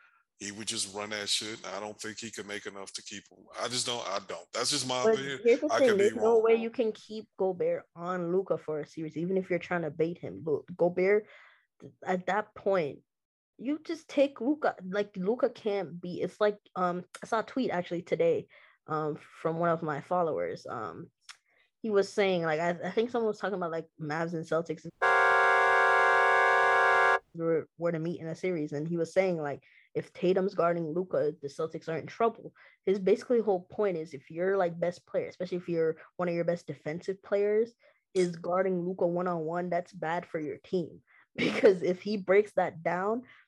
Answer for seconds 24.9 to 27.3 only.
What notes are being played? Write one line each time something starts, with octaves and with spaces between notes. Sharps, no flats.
G4 A#4 C5 C#5 F5 F#5